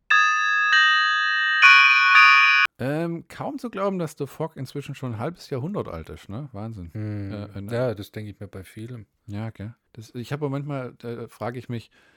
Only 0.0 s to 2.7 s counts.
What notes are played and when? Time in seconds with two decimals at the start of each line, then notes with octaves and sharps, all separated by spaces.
0.10 D#6 G#6 A6 E7
0.72 G6 A#6 F#7
1.62 C#6 F#6 A6 D7 D#7 F#7
2.15 D#6 G#6 A6 D7 F7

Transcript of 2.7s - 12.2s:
Ähm, kaum zu glauben, dass The Fog inzwischen schon ein halbes Jahrhundert alt ist, ne? Wahnsinn. Hm. Äh, ne? Ja, das denke ich mir bei vielen. Ja, gell. Das, ich habe manchmal, da frage ich mich,